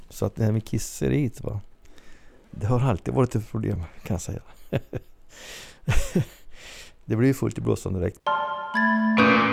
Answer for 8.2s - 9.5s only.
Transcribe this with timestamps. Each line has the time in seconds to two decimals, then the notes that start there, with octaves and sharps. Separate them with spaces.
8.27 D5 A5 C6 F6
8.74 A3 B5 G#6 A6
9.18 A#2 C#4 B4 C#6 D#6 G6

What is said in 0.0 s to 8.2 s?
Så att det här med kisseriet va. Det har alltid varit ett problem kan jag säga. det blir ju fullt i blåsan direkt.